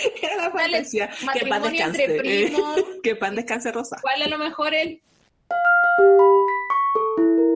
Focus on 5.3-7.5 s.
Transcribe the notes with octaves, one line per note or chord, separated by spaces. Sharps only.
F5
F6
F5
G4
B5
B6
C#6
A4
E4
A#4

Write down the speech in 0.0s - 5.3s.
Era Dale, fantasía. Que pan matrimonio entre descanse. primos. que pan descanse rosa. ¿Cuál a lo mejor él,